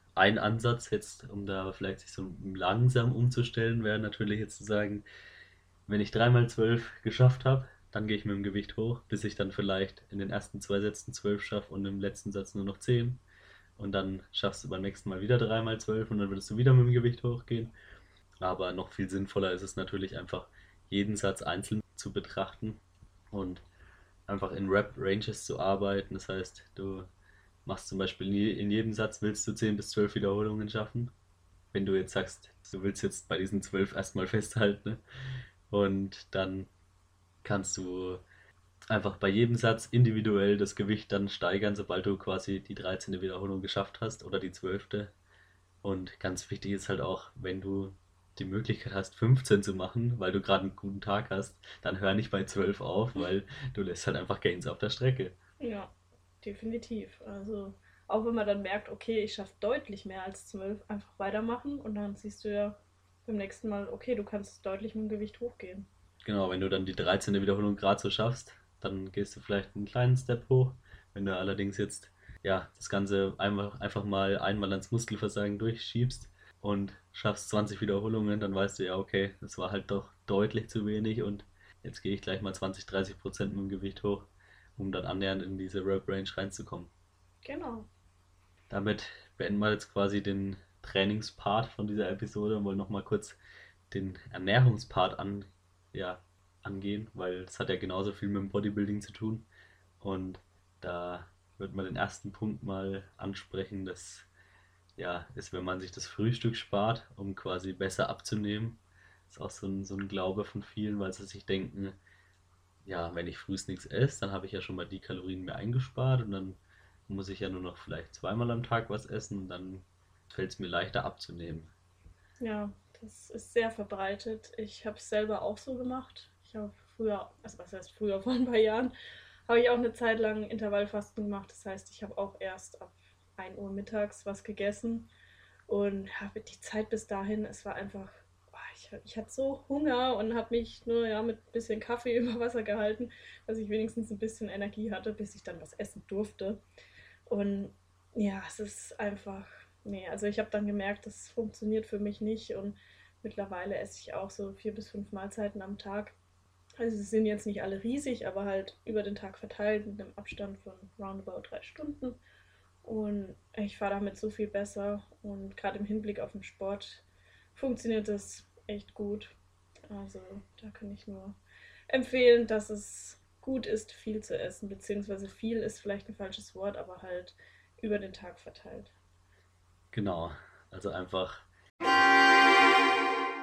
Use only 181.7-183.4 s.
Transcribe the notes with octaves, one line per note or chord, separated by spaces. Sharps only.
C#4 F4 G4 A#4 G5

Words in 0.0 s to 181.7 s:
ein Ansatz jetzt, um da vielleicht sich so langsam umzustellen, wäre natürlich jetzt zu sagen, wenn ich dreimal zwölf geschafft habe, dann gehe ich mit dem Gewicht hoch, bis ich dann vielleicht in den ersten zwei Sätzen zwölf schaffe und im letzten Satz nur noch zehn. Und dann schaffst du beim nächsten Mal wieder dreimal zwölf und dann würdest du wieder mit dem Gewicht hochgehen. Aber noch viel sinnvoller ist es natürlich einfach, jeden Satz einzeln zu betrachten und einfach in Rep-Ranges zu arbeiten. Das heißt, du machst zum Beispiel in jedem Satz willst du 10 bis 12 Wiederholungen schaffen. Wenn du jetzt sagst, du willst jetzt bei diesen 12 erstmal festhalten, ne? Und dann kannst du einfach bei jedem Satz individuell das Gewicht dann steigern, sobald du quasi die 13. Wiederholung geschafft hast oder die 12. Und ganz wichtig ist halt auch, wenn du die Möglichkeit hast, 15 zu machen, weil du gerade einen guten Tag hast, dann hör nicht bei 12 auf, weil du lässt halt einfach Gains auf der Strecke. Ja, definitiv. Also auch wenn man dann merkt, okay, ich schaffe deutlich mehr als 12, einfach weitermachen und dann siehst du ja beim nächsten Mal, okay, du kannst deutlich mit dem Gewicht hochgehen. Genau, wenn du dann die 13. Wiederholung gerade so schaffst, dann gehst du vielleicht einen kleinen Step hoch. Wenn du allerdings jetzt ja, das Ganze einfach, einfach mal einmal ans Muskelversagen durchschiebst und schaffst 20 Wiederholungen, dann weißt du ja, okay, das war halt doch deutlich zu wenig und jetzt gehe ich gleich mal 20, 30 Prozent mit dem Gewicht hoch, um dann annähernd in diese Rep-Range reinzukommen. Genau. Damit beenden wir jetzt quasi den Trainingspart von dieser Episode und wollen nochmal kurz den Ernährungspart an, ja, angehen, weil es hat ja genauso viel mit dem Bodybuilding zu tun. Und da wird man den ersten Punkt mal ansprechen, das ja, ist, wenn man sich das Frühstück spart, um quasi besser abzunehmen. ist auch so ein, so ein Glaube von vielen, weil sie sich denken, ja, wenn ich frühst nichts esse, dann habe ich ja schon mal die Kalorien mehr eingespart und dann muss ich ja nur noch vielleicht zweimal am Tag was essen und dann fällt es mir leichter abzunehmen. Ja, das ist sehr verbreitet. Ich habe es selber auch so gemacht. Ich habe früher, also was heißt früher, vor ein paar Jahren, habe ich auch eine Zeit lang Intervallfasten gemacht. Das heißt, ich habe auch erst ab 1 Uhr mittags was gegessen und habe die Zeit bis dahin, es war einfach, boah, ich, ich hatte so Hunger und habe mich nur ja, mit ein bisschen Kaffee über Wasser gehalten, dass ich wenigstens ein bisschen Energie hatte, bis ich dann was essen durfte. Und ja, es ist einfach, nee, also ich habe dann gemerkt, das funktioniert für mich nicht und mittlerweile esse ich auch so vier bis fünf Mahlzeiten am Tag. Also sie sind jetzt nicht alle riesig, aber halt über den Tag verteilt mit einem Abstand von roundabout drei Stunden. Und ich fahre damit so viel besser und gerade im Hinblick auf den Sport funktioniert das echt gut. Also da kann ich nur empfehlen, dass es gut ist, viel zu essen, beziehungsweise viel ist vielleicht ein falsches Wort, aber halt über den Tag verteilt. Genau, also einfach,